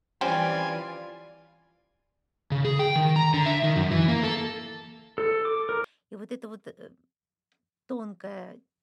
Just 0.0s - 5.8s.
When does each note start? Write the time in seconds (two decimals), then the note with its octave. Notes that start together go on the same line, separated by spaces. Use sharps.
0.21 E3 G3 C4 C#4 F4 D5 G#5
2.52 C#3
2.65 G#4
2.79 G5
2.96 D#3
3.16 A#5
3.34 D3
3.46 E5
3.64 D#3
3.76 F#2
3.91 E3
4.08 A#3
4.23 A4
5.18 A4
5.45 D6
5.69 A#4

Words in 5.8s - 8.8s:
И вот эта вот э, тонкая